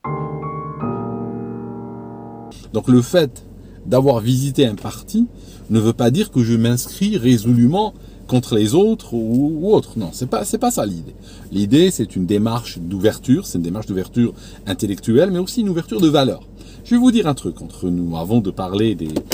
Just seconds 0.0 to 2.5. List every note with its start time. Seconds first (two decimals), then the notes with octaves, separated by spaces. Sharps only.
0.04 D2 C3 D#3 C6
0.42 C#6
0.80 B1 A#2 G3 D#6